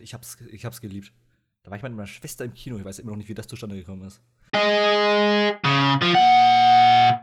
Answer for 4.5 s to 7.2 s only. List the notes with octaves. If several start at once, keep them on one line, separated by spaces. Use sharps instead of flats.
G#4 D#5
C#3
F3
A#2 F#5